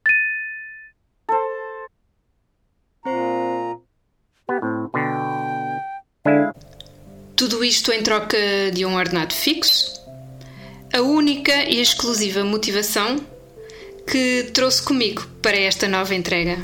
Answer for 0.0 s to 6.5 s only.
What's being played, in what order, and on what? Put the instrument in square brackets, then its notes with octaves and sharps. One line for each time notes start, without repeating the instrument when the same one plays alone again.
[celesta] A6 D#7
[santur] A4 C5
[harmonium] A#2 A#5 [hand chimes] C4 C5 C7
[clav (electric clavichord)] B3 [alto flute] G4
[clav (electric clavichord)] A2 [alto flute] C4
[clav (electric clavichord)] B2 D3 [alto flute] G5
[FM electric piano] D3 [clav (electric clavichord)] G#3 E4 E5 [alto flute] F5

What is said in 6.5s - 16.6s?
Tudo isto em troca de um ordenado fixo? A única e exclusiva motivação que trouxe comigo para esta nova entrega.